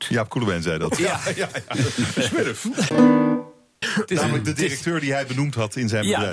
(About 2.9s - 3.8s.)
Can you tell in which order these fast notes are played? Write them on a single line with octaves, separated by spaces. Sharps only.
D#3 D4 B3